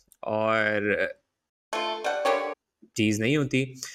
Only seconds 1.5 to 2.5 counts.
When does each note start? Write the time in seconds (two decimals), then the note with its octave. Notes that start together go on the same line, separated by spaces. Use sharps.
1.73 A3 F4
2.04 G3 F#5
2.25 D3 A#3 G4 C#5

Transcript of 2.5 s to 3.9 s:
चीज़ नहीं होती।